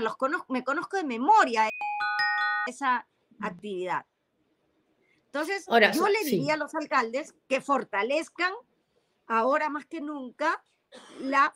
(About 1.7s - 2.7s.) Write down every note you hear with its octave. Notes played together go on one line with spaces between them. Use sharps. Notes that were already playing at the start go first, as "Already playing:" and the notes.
Already playing: D#7
G#5
D#6 F#6
G#5 A#6
D#6 F#6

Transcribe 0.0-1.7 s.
los conozco, me conozco de memoria